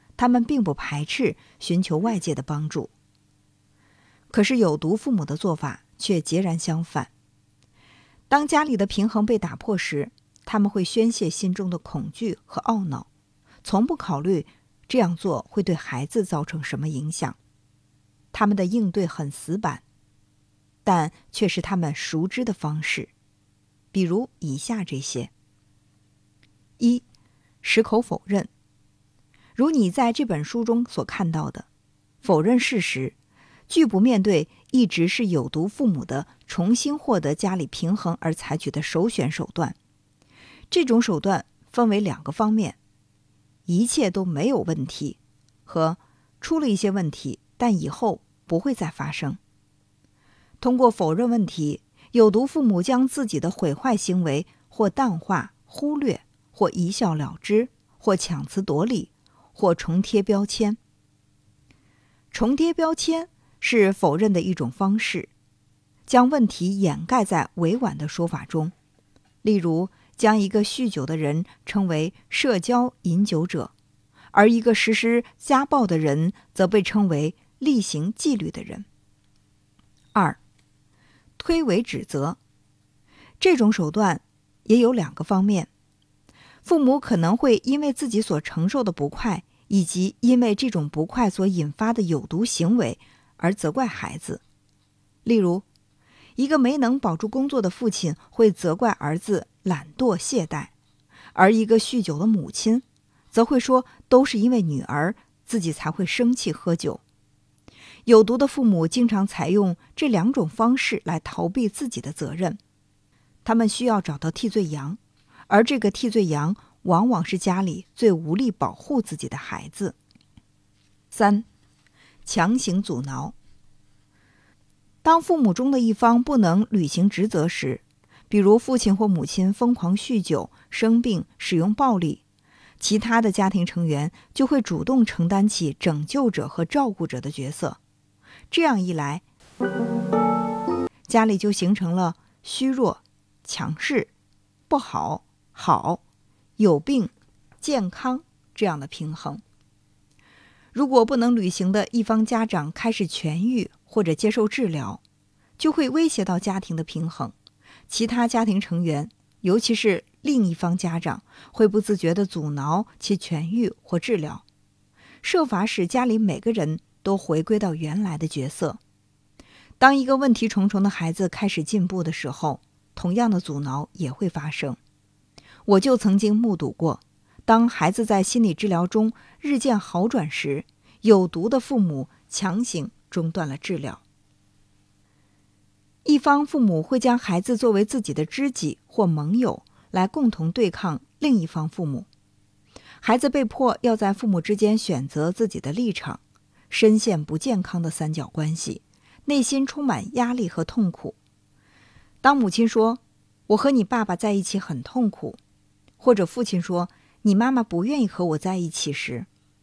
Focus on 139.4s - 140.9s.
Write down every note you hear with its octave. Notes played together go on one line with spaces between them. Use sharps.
D#3 F#3 B3 G4 F#6
A#3
A#3 A4 D5
F#2 C4 F4 A#5 D#6